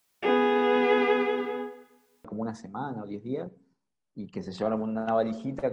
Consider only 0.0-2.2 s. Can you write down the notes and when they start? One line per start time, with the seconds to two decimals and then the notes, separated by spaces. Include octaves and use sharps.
0.23 B3 G#4